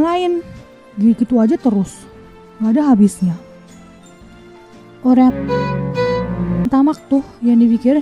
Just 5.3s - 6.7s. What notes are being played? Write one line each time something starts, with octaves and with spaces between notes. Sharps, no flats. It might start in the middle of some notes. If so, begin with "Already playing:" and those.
Already playing: C#2 C#3 F#3
B4
B1 A#2 F3 B4